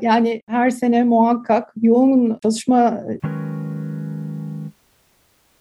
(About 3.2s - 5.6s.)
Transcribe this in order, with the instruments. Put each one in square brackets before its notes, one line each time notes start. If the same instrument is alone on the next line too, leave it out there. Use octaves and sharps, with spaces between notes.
[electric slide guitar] D#3 F#3 G#3 C#4 A#4 B4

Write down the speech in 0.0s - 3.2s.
Yani her sene muhakkak yoğun çalışma